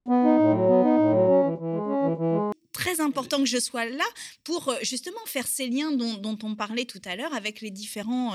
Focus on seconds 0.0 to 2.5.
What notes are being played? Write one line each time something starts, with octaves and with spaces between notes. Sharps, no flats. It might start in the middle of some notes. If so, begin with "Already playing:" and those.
B3
D#4
A2
F#3
B3
D#4
A2
F#3
C#4
E3
E3
G#3
C#4
E3
E3
G#3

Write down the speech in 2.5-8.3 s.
très important que je sois là pour euh, justement faire ces liens dont, on parlait tout à l'heure avec les différents